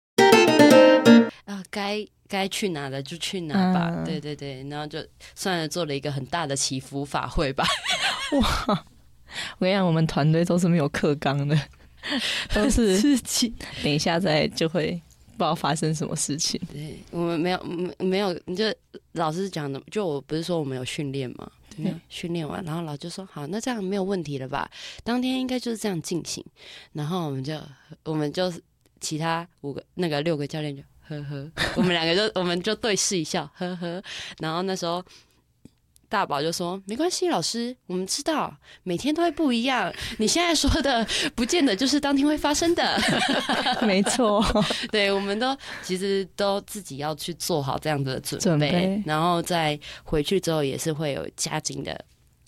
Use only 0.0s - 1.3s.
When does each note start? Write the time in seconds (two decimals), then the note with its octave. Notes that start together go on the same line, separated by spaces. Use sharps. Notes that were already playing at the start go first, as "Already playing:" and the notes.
0.18 G4 A#4
0.32 F4 A4
0.47 D#4
0.59 D4
0.70 C4 D#4
1.06 A#3 D4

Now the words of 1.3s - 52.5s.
啊，该该去哪的就去哪吧，嗯、对对对，然后就算了，做了一个很大的祈福法会吧。哇，我跟你讲，我们团队都是没有课纲的，都是事情。等一下再就会不知道发生什么事情。对，我们没有没没有，你就老师讲的，就我不是说我们有训练嘛，对？训练完，然后老师就说：“好，那这样没有问题了吧？当天应该就是这样进行。”然后我们就我们就其他五个那个六个教练就呵呵， 我们两个就 我们就对视一笑，呵呵。然后那时候。大宝就说：“没关系，老师，我们知道每天都会不一样。你现在说的，不见得就是当天会发生的。”没错，对，我们都其实都自己要去做好这样的准备，准备然后再回去之后也是会有加紧的